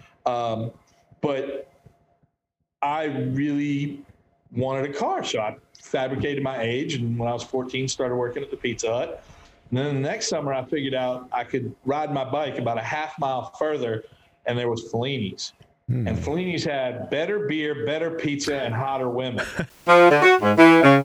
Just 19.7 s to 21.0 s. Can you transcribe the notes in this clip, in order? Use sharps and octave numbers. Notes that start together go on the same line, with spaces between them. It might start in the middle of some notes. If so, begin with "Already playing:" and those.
F3
D3
F#4
G#2
E3
C#3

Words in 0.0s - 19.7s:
Um, but I really wanted a car. So I fabricated my age. And when I was 14, started working at the Pizza Hut. And then the next summer, I figured out I could ride my bike about a half mile further, and there was Fellini's. And Fellini's had better beer, better pizza, and hotter women.